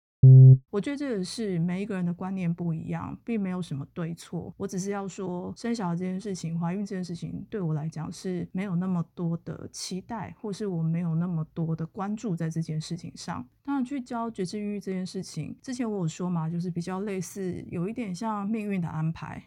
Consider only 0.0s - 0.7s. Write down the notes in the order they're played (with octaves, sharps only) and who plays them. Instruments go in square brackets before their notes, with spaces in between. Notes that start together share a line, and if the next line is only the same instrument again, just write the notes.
[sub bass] C3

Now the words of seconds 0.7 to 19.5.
我觉得这个是每一个人的观念不一样，并没有什么对错。我只是要说，生小孩这件事情、怀孕这件事情，对我来讲是没有那么多的期待，或是我没有那么多的关注在这件事情上。当然，去教觉知孕育这件事情之前，我有说嘛，就是比较类似，有一点像命运的安排。